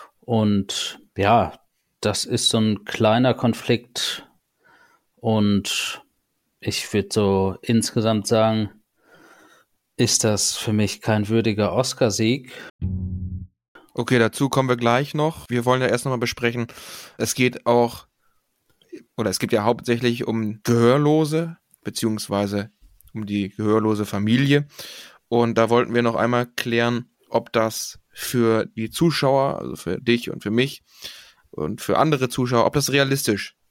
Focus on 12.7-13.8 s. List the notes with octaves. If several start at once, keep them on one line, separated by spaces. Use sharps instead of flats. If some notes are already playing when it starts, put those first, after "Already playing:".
E1 F#2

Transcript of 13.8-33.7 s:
Okay, dazu kommen wir gleich noch. Wir wollen ja erst nochmal besprechen, es geht auch, oder es geht ja hauptsächlich um Gehörlose, beziehungsweise um die gehörlose Familie. Und da wollten wir noch einmal klären, ob das für die Zuschauer, also für dich und für mich und für andere Zuschauer, ob das realistisch